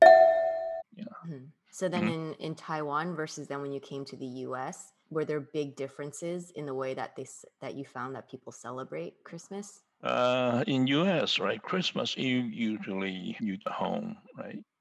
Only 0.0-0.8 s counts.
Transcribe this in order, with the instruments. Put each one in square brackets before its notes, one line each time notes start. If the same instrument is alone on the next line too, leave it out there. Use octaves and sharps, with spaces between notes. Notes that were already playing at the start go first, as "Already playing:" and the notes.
[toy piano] E5 F#5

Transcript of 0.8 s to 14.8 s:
Yeah. So then in, in Taiwan versus then when you came to the US, were there big differences in the way that they that you found that people celebrate Christmas? Uh, in U.S., right, Christmas you usually you at home, right,